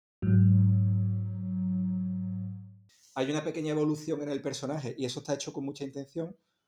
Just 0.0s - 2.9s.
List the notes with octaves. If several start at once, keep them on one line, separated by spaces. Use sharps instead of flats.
G#2 F#3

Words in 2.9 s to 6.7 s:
hay una pequeña evolución en el personaje y eso está hecho con mucha intención